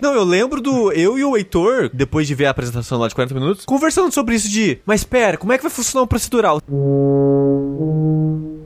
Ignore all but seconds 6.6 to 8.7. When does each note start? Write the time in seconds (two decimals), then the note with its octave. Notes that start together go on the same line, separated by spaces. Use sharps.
6.70 C#3
7.77 D#3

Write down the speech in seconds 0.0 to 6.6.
Não, eu lembro do eu e o Heitor, depois de ver a apresentação lá de 40 minutos, conversando sobre isso de, mas pera, como é que vai funcionar o procedural?